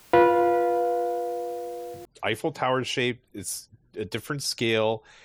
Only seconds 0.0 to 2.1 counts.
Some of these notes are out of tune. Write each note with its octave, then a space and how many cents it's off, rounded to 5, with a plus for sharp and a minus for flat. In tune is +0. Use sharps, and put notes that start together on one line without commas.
F4 +0 B4 -15 F5 +0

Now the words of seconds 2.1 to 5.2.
Eiffel Tower shaped. It's a different scale.